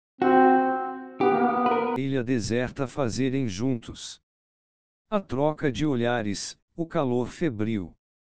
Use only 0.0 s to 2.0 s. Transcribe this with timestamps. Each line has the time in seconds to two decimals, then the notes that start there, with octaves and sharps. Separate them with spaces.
0.21 C4 F#4
1.21 B3 G4
1.32 A#3
1.42 B3
1.66 B4
1.71 A#4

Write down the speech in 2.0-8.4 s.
ilha deserta fazerem juntos. A troca de olhares, o calor febril.